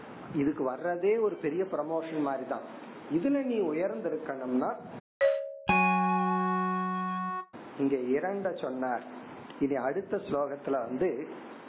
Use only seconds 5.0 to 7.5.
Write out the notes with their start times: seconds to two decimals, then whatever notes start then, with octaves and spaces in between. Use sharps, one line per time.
5.21 C#5 D#5
5.69 F#3 F#4 G#5